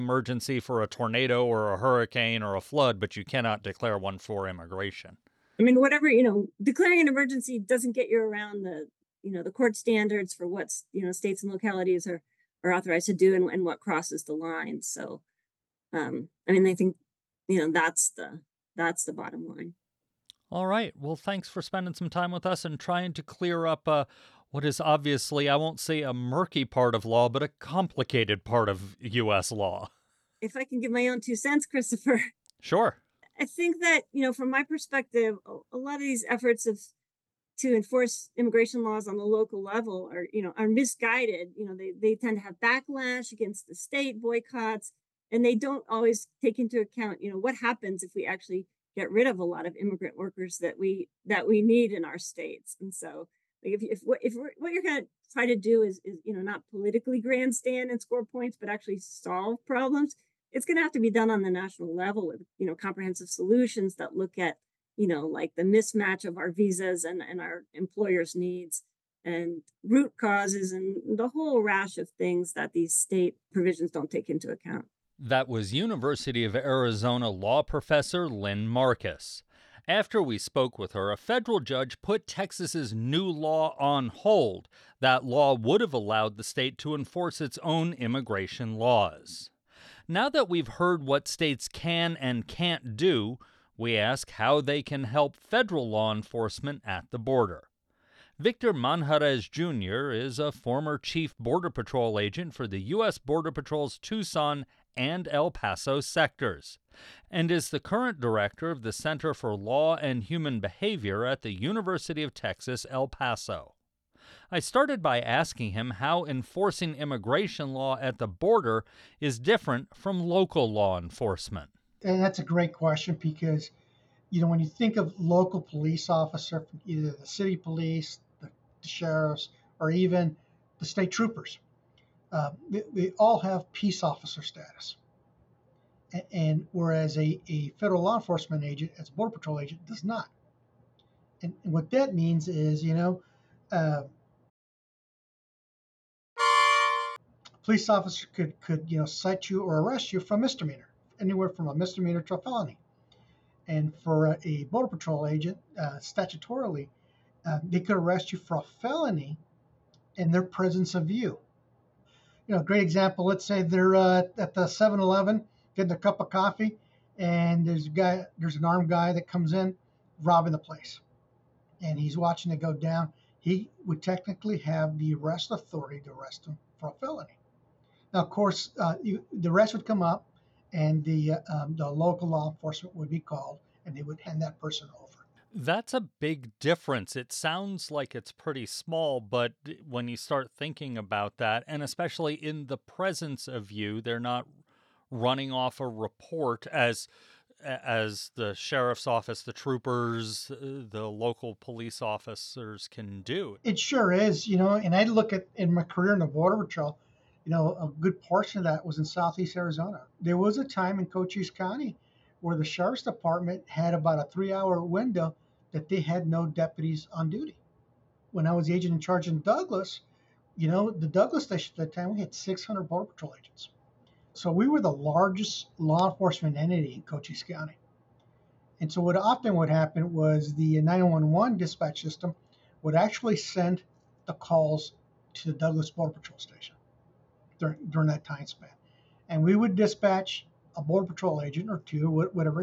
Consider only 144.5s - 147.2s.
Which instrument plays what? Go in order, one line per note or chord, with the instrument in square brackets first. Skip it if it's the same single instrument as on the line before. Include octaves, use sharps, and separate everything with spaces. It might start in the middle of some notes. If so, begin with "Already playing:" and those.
[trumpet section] A#4 D5 C6 C#6